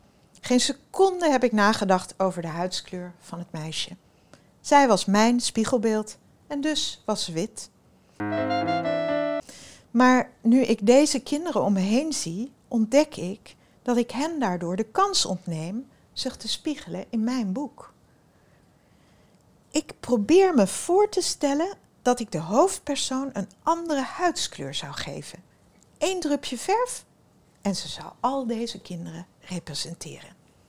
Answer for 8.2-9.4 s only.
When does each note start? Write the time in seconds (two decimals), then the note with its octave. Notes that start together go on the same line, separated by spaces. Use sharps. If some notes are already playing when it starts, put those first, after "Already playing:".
Already playing: G#2
8.31 E5
8.37 C4
8.49 F5
8.61 E3
8.67 F5
8.84 D4 E5
9.08 D4